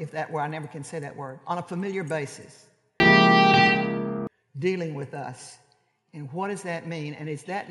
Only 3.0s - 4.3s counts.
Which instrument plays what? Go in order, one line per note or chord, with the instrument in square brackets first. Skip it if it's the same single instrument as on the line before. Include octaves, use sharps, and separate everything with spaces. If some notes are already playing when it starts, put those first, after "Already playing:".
Already playing: [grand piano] C#2 C#3 F3 A#3 E4 [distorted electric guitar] G4
[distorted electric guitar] G4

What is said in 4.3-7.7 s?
dealing with us." And what does that mean? And is that